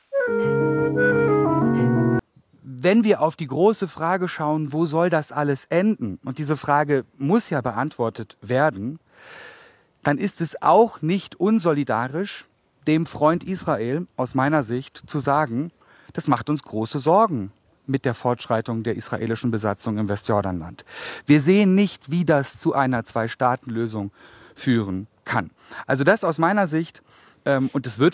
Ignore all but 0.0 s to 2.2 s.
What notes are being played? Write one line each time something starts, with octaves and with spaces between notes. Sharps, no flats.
C#5
B4
G#3 A#4
C#3
D#4
C#3
G#3 B4
C#3 A#4
D#4 G#4
C#3 E4
A#3 F#4
B2
E4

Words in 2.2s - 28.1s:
wenn wir auf die große Frage schauen, wo soll das alles enden, und diese Frage muss ja beantwortet werden, dann ist es auch nicht unsolidarisch, dem Freund Israel aus meiner Sicht zu sagen, das macht uns große Sorgen mit der Fortschreitung der israelischen Besatzung im Westjordanland. Wir sehen nicht, wie das zu einer Zwei-Staaten-Lösung führen kann. Also das aus meiner Sicht, ähm, und es wird